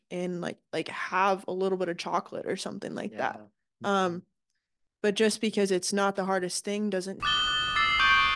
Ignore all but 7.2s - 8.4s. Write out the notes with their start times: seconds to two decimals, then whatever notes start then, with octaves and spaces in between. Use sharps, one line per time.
7.23 D6 D#6 F#6 A6 G7
7.76 D6 E6 A6 C7
7.99 C#6 D#6 G6 C7 D7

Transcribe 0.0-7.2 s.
in like like have a little bit of chocolate or something like that. Um, but just because it's not the hardest thing doesn't